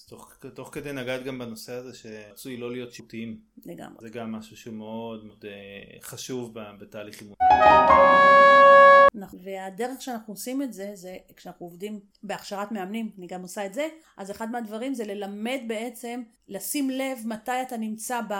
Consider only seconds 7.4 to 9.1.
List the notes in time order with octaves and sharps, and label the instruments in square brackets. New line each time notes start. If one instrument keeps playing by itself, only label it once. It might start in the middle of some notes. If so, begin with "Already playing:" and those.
Already playing: [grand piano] F#5
G#5
[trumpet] D#5
[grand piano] G#5
A#5
[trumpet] C#5 [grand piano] C6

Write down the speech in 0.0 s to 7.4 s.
תוך, תוך כדי נגעת גם בנושא הזה שרצוי לא להיות שיפוטיים. לגמרי. זה גם משהו שמאוד מאוד אה, חשוב בתהליך אימון.